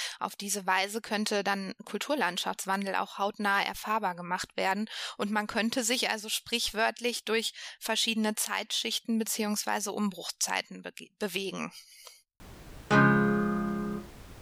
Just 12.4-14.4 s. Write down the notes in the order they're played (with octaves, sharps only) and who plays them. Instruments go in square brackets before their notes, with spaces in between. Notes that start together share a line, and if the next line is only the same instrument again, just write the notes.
[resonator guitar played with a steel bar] C#3 F3 G#3